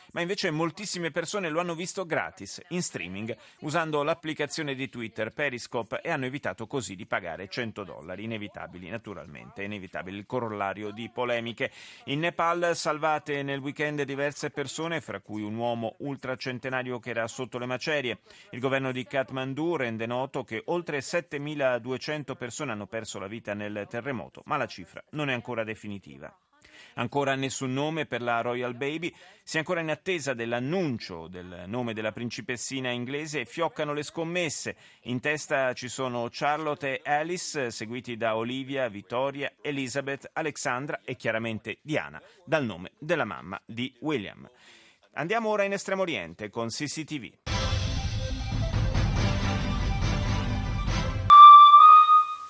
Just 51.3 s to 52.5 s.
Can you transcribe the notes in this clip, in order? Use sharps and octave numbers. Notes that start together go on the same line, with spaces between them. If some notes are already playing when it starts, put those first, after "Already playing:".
Already playing: D6
D#6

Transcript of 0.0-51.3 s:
ma invece moltissime persone lo hanno visto gratis in streaming usando l'applicazione di Twitter Periscope e hanno evitato così di pagare 100 dollari. Inevitabili, naturalmente, inevitabile il corollario di polemiche. In Nepal salvate nel weekend diverse persone, fra cui un uomo ultracentenario che era sotto le macerie. Il governo di Kathmandu rende noto che oltre 7.200 persone hanno perso la vita nel terremoto, ma la cifra non è ancora definitiva. Ancora nessun nome per la Royal Baby, si è ancora in attesa dell'annuncio del nome della principessina inglese e fioccano le scommesse. In testa ci sono Charlotte e Alice, seguiti da Olivia, Vittoria, Elizabeth, Alexandra e chiaramente Diana, dal nome della mamma di William. Andiamo ora in Estremo Oriente con CCTV.